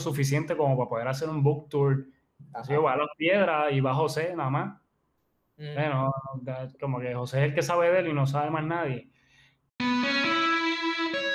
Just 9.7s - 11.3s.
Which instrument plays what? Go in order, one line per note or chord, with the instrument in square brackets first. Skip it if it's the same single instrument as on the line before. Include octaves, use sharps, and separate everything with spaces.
[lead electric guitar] B3
C#4
E4
C#5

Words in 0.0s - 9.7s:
suficiente como para poder hacer un book tour. Así va a las piedras y va José nada más. Bueno, como que José es el que sabe de él y no sabe más nadie.